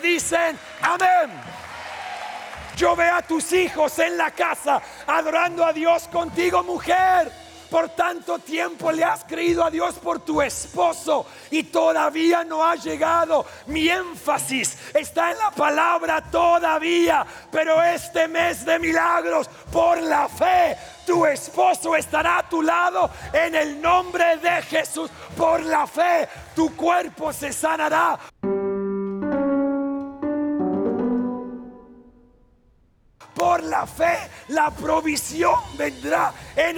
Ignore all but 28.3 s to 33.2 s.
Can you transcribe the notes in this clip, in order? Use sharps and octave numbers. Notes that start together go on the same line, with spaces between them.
G3
D4
C#4
D4
F#3
G3
A#3
B3